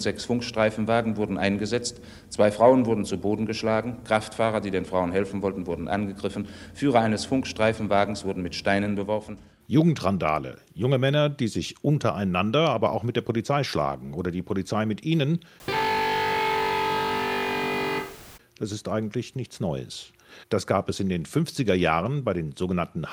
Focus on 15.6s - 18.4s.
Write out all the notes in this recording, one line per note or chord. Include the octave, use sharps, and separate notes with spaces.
G4 A4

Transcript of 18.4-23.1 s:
das ist eigentlich nichts Neues. Das gab es in den 50er Jahren bei den sogenannten